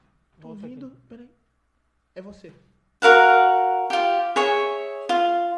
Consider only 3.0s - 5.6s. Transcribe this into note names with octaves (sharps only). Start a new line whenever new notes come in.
F#4 A#4 F5 F#5
F4 G4
G#4 C#5 E5
F4